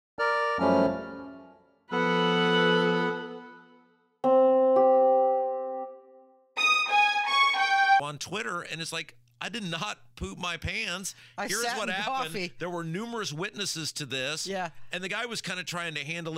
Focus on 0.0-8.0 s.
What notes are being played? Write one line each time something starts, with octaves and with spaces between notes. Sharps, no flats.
A#4 D5 F6
F#2 F3 G3 A3 C#4 F6
F3 B3 A4 B4 F#5
C4
G4
D#6
G#5
C#6
G5